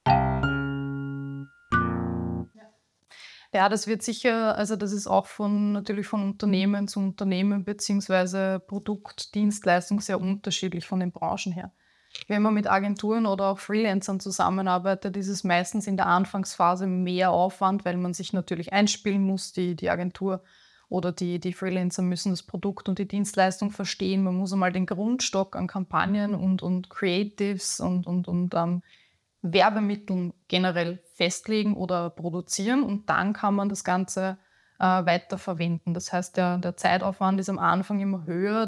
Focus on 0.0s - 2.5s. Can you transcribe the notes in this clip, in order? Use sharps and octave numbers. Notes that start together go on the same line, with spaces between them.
C2 F5 G5 A5
C#3 F6
F2 A#2 D6 F#6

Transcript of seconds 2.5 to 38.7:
Ja. Ja, das wird sicher, also das ist auch von natürlich von Unternehmen zu Unternehmen beziehungsweise Produkt, Dienstleistung sehr unterschiedlich von den Branchen her. Wenn man mit Agenturen oder auch Freelancern zusammenarbeitet, ist es meistens in der Anfangsphase mehr Aufwand, weil man sich natürlich einspielen muss. Die, die Agentur oder die, die Freelancer müssen das Produkt und die Dienstleistung verstehen. Man muss einmal den Grundstock an Kampagnen und, und Creatives und, und, und ähm, Werbemitteln generell festlegen oder produzieren und dann kann man das Ganze äh, weiter verwenden. Das heißt, der, der Zeitaufwand ist am Anfang immer höher.